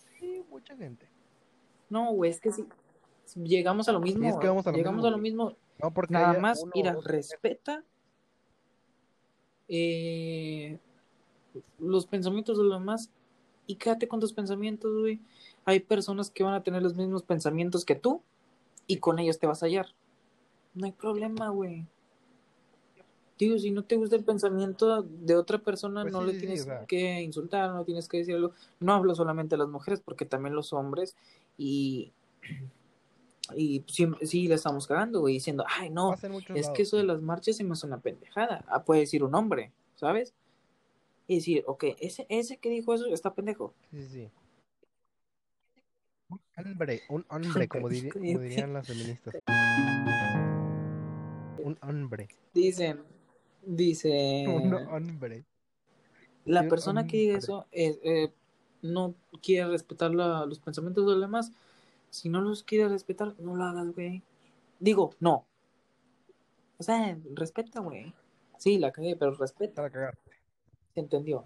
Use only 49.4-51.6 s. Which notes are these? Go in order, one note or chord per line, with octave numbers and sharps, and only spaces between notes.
A#2 G#5
C#3
A#2 G#5
G#2
D#3